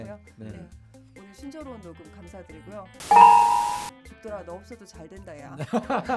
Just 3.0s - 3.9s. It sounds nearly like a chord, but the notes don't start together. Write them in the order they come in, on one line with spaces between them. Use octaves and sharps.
G#5 A#5 B5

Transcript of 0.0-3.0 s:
하고요. 네. 네. 오늘 순조로운 녹음 감사드리고요.